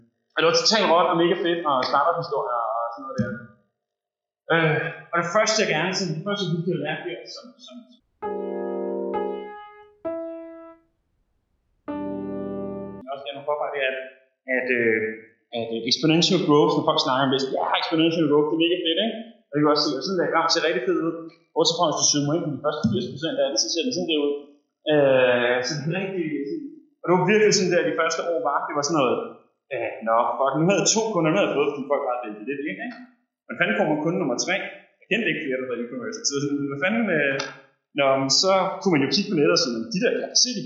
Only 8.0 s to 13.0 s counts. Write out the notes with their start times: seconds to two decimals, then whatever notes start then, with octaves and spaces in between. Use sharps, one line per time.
8.22 G3 C4 F4 G#4 A#4
9.14 G#4
10.05 E4
11.88 E2 B2 G3 D4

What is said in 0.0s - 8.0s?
og det var totalt råt og mega fedt, og startup-historier og sådan noget der. Øh, og det første, jeg gerne, sådan, det første, vi kan lære her, som, som, som